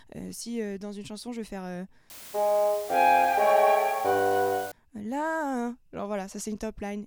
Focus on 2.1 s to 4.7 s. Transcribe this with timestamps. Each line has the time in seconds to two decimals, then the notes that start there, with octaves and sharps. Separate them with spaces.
2.34 G#3
2.90 F2 F5 G5 G#5
3.37 G#3 A3 C#5
4.04 G2 F#5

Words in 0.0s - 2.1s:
si dans une chanson, je vais faire